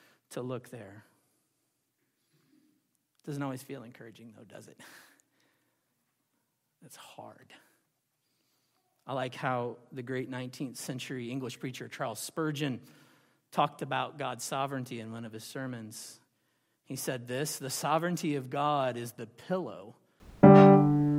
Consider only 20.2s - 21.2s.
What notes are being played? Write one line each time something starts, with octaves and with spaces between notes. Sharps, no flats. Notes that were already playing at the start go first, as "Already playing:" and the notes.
D3 G3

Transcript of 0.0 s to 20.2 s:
to look there. Doesn't always feel encouraging, though, does it? That's hard. I like how the great 19th century English preacher Charles Spurgeon talked about God's sovereignty in one of his sermons. He said this The sovereignty of God is the pillow